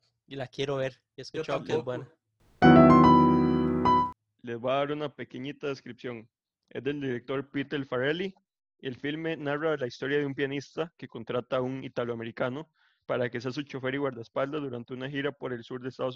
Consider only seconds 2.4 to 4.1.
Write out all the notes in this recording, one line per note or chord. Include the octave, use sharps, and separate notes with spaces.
E2 D#3 F#3 B3 E4 F#5
E5
C6
B5
B5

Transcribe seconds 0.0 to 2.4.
y la quiero ver. He escuchado que es buena.